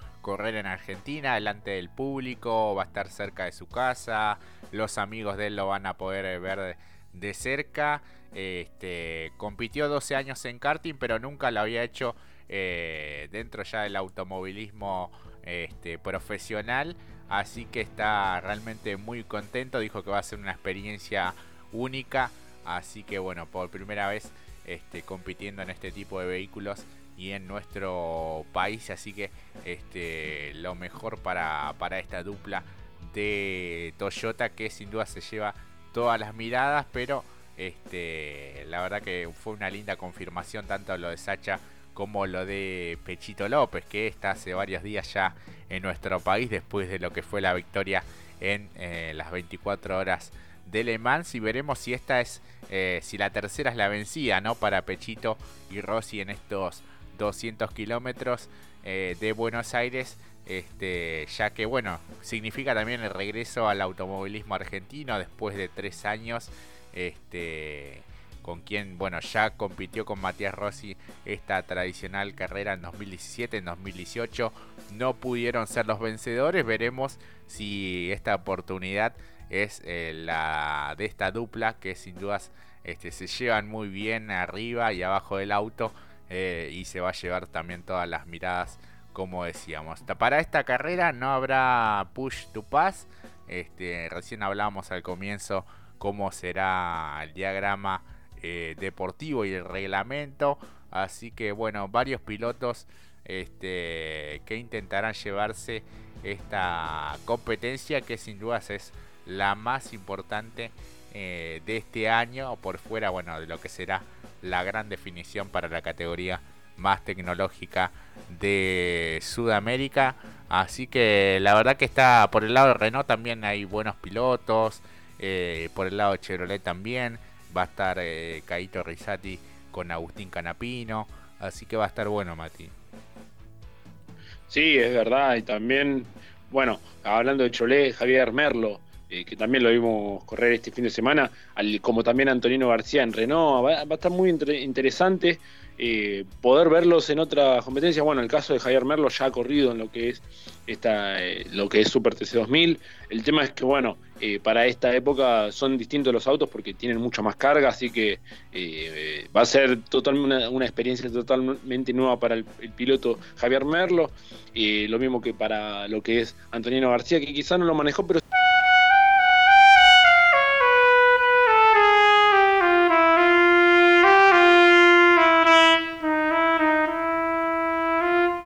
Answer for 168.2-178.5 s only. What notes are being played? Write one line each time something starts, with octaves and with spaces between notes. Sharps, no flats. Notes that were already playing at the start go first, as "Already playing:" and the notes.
F#5
F#5
G5
F#5
G5
F#5
F5
C#5
B4
B4
A4
G#4
G4
F4
E4
F4
G4
F4
E4
E4
D#4
E4
D#4
E4
F4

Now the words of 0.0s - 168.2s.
correr en Argentina, delante del público, va a estar cerca de su casa, los amigos de él lo van a poder ver de, cerca. Este, compitió 12 años en karting, pero nunca lo había hecho eh, dentro ya del automovilismo este, profesional. Así que está realmente muy contento. Dijo que va a ser una experiencia única. Así que bueno, por primera vez este, compitiendo en este tipo de vehículos y en nuestro país. Así que este, lo mejor para, esta dupla de Toyota que sin duda se lleva todas las miradas. Pero este, la verdad que fue una linda confirmación tanto lo de Sacha como lo de Pechito López, que está hace varios días ya en nuestro país después de lo que fue la victoria en eh, las 24 horas de Le Mans y veremos si esta es, eh, si la tercera es la vencida, ¿no? Para Pechito y Rossi en estos 200 kilómetros eh, de Buenos Aires, este, ya que, bueno, significa también el regreso al automovilismo argentino después de tres años, este, con quien, bueno, ya compitió con Matías Rossi esta tradicional carrera en 2017, en 2018, no pudieron ser los vencedores, veremos si esta oportunidad es eh, la de esta dupla que sin dudas este, se llevan muy bien arriba y abajo del auto eh, y se va a llevar también todas las miradas como decíamos. Para esta carrera no habrá push to pass, este, recién hablábamos al comienzo cómo será el diagrama eh, deportivo y el reglamento, así que bueno, varios pilotos este, que intentarán llevarse esta competencia que sin dudas es la más importante eh, de este año, por fuera, bueno, de lo que será la gran definición para la categoría más tecnológica de Sudamérica. Así que la verdad que está por el lado de Renault también hay buenos pilotos, eh, por el lado de Chevrolet también va a estar eh, Caito Rizzati con Agustín Canapino, así que va a estar bueno, Mati. Sí, es verdad, y también, bueno, hablando de Chevrolet, Javier Merlo, eh, que también lo vimos correr este fin de semana, como también Antonino García en Renault. Va, a estar muy interesante eh, poder verlos en otras competencias. Bueno, el caso de Javier Merlo ya ha corrido en lo que es esta, eh, lo que es Super TC 2000. El tema es que, bueno, eh, para esta época son distintos los autos porque tienen mucha más carga, así que va a ser totalmente una, experiencia totalmente nueva para el, piloto Javier Merlo. lo mismo que para lo que es Antonino García, que quizá no lo manejó, pero